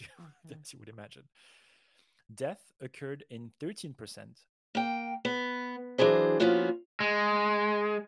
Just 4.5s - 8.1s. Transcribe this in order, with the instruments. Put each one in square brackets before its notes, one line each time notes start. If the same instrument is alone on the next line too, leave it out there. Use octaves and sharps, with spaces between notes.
[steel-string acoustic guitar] A#3 G5
B3
E3 F#3 D4 G#4 C5
F3 A#3 B3 C#4 F4 F#4
[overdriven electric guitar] G#3